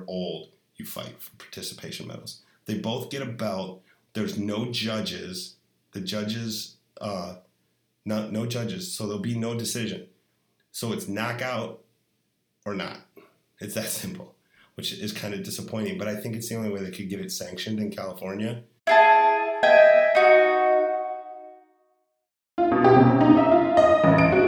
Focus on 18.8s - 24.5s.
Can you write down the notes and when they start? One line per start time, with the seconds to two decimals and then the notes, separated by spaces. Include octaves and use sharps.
18.87 E4 G#4 A5
19.63 D#5 E5 G5 G#5
20.15 D#4 F#4
22.58 F4
22.72 B2
22.84 G4
22.96 C3
23.09 C#4
23.21 D#4
23.37 E5
23.51 F4
23.77 D#5
24.04 A1
24.18 D7
24.32 F#4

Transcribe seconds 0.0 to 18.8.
old, you fight for participation medals. They both get a belt. There's no judges. The judges, uh, not no judges, so there'll be no decision. So it's knockout or not. It's that simple, which is kind of disappointing. But I think it's the only way they could get it sanctioned in California.